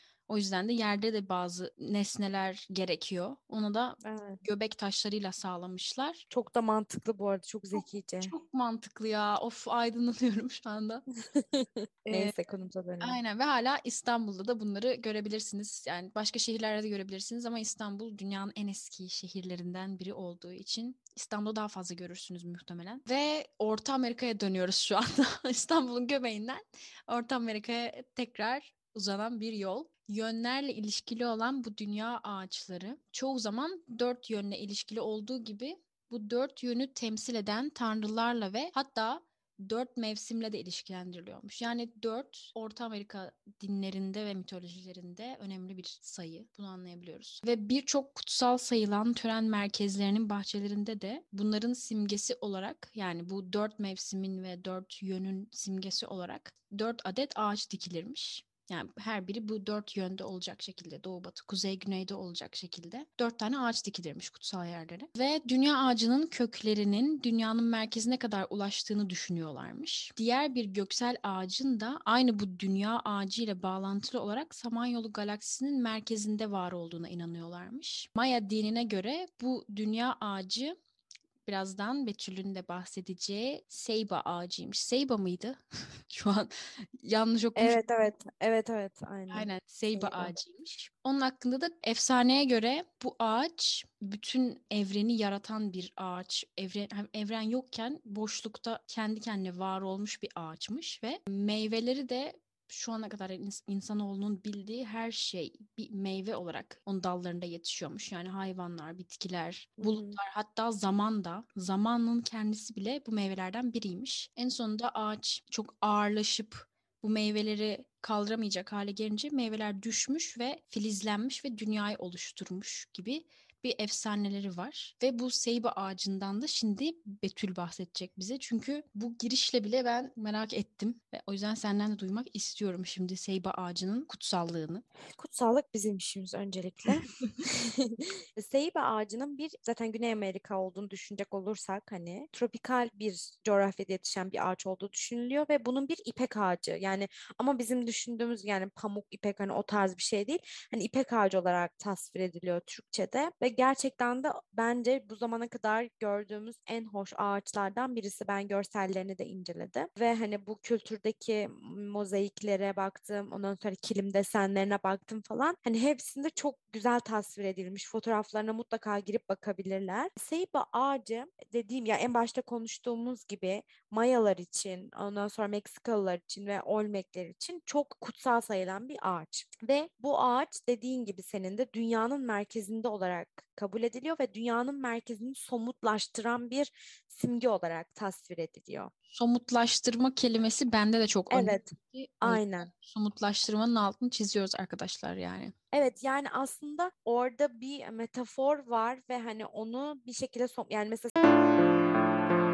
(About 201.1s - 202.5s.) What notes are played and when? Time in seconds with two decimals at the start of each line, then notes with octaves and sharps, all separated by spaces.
201.16 E4
201.23 A2 D4 F4
201.58 F3
201.94 A2
202.30 F3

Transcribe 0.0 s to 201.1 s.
O yüzden de yerde de bazı nesneler gerekiyor. Onu da Evet. göbek taşlarıyla sağlamışlar. Çok da mantıklı bu arada. Çok zekice. Çok mantıklı ya. Of aydınlanıyorum şu anda. Ee, Neyse konumuza dönelim. Aynen ve hala İstanbul'da da bunları görebilirsiniz. Yani başka şehirlerde de görebilirsiniz ama İstanbul dünyanın en eski şehirlerinden biri olduğu için İstanbul'da daha fazla görürsünüz muhtemelen. Ve Orta Amerika'ya dönüyoruz şu anda. İstanbul'un göbeğinden Orta Amerika'ya tekrar uzanan bir yol. Yönlerle ilişkili olan bu dünya ağaçları çoğu zaman dört yönle ilişkili olduğu gibi bu dört yönü temsil eden tanrılarla ve hatta dört mevsimle de ilişkilendiriliyormuş. Yani dört Orta Amerika dinlerinde ve mitolojilerinde önemli bir sayı. Bunu anlayabiliyoruz. Ve birçok kutsal sayılan tören merkezlerinin bahçelerinde de bunların simgesi olarak yani bu dört mevsimin ve dört yönün simgesi olarak dört adet ağaç dikilirmiş. Yani her biri bu dört yönde olacak şekilde doğu batı kuzey güneyde olacak şekilde dört tane ağaç dikilirmiş kutsal yerlere. Ve dünya ağacının köklerinin dünyanın merkezine kadar ulaştığını düşünüyorlarmış. Diğer bir göksel ağacın da aynı bu dünya ağacı ile bağlantılı olarak Samanyolu galaksisinin merkezinde var olduğuna inanıyorlarmış. Maya dinine göre bu dünya ağacı birazdan Betül'ün de bahsedeceği Seyba ağacıymış. Seyba mıydı? Şu an yanlış okumuş. Evet evet. Evet evet. Aynen. Aynen Seyba Seyba. ağacıymış. Onun hakkında da efsaneye göre bu ağaç bütün evreni yaratan bir ağaç. Evren, evren yokken boşlukta kendi kendine var olmuş bir ağaçmış ve meyveleri de şu ana kadar ins- insanoğlunun bildiği her şey bir meyve olarak onun dallarında yetişiyormuş. Yani hayvanlar, bitkiler, bulutlar hatta zaman da zamanın kendisi bile bu meyvelerden biriymiş. En sonunda ağaç çok ağırlaşıp bu meyveleri kaldıramayacak hale gelince meyveler düşmüş ve filizlenmiş ve dünyayı oluşturmuş gibi bir efsaneleri var. Ve bu seybe ağacından da şimdi Betül bahsedecek bize. Çünkü bu girişle bile ben merak ettim. Ve o yüzden senden de duymak istiyorum şimdi seybe ağacının kutsallığını. Kutsallık bizim işimiz öncelikle. seybe ağacının bir zaten Güney Amerika olduğunu düşünecek olursak hani tropikal bir coğrafyada yetişen bir ağaç olduğu düşünülüyor ve bunun bir ipek ağacı yani ama bizim düşündüğümüz yani pamuk ipek hani o tarz bir şey değil. Hani ipek ağacı olarak tasvir ediliyor Türkçe'de ve gerçekten de bence bu zamana kadar gördüğümüz en hoş ağaçlardan birisi. Ben görsellerini de inceledim ve hani bu kültürdeki mozaiklere baktım, ondan sonra kilim desenlerine baktım falan. Hani hepsinde çok güzel tasvir edilmiş. Fotoğraflarına mutlaka girip bakabilirler. Seyba ağacı dediğim ya en başta konuştuğumuz gibi Mayalar için, ondan sonra Meksikalılar için ve Olmekler için çok kutsal sayılan bir ağaç. Ve bu ağaç dediğin gibi senin de dünyanın merkezinde olarak kabul ediliyor ve dünyanın merkezini somutlaştıran bir simge olarak tasvir ediliyor. Somutlaştırma kelimesi bende de çok önemli. Evet, aynen. Somutlaştırmanın altını çiziyoruz arkadaşlar yani. Evet yani aslında orada bir metafor var ve hani onu bir şekilde som yani mesela